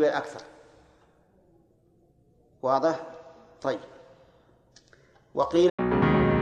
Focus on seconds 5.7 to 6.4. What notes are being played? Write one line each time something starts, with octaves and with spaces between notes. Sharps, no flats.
B1 B2
C#2 C#3
D#2 D#3
B1 B2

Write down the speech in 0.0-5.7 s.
الأكثر؟ واضح؟ طيب. وقيل